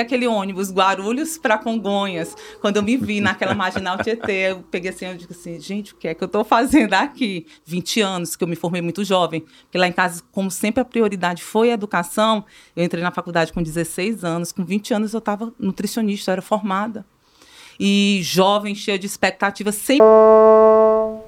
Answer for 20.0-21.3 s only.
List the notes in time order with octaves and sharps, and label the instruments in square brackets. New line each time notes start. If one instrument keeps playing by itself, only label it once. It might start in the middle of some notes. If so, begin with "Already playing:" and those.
Already playing: [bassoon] A3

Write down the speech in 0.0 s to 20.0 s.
aquele ônibus Guarulhos para Congonhas, quando eu me vi naquela marginal Tietê, eu peguei assim, eu digo assim, gente, o que é que eu estou fazendo aqui? 20 anos, que eu me formei muito jovem, porque lá em casa, como sempre a prioridade foi a educação, eu entrei na faculdade com 16 anos, com 20 anos eu estava nutricionista, eu era formada e jovem, cheia de expectativas, sem